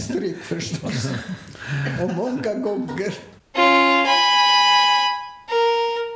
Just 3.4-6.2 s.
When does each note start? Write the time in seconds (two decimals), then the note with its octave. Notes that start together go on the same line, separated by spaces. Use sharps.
3.55 C#4 F4
4.07 G#5 B5
5.49 A#4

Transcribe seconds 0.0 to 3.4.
stryk förstås. Och många gånger.